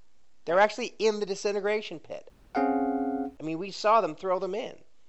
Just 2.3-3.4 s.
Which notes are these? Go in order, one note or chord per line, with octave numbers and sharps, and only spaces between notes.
C4 C#4 G#4 F5 F#5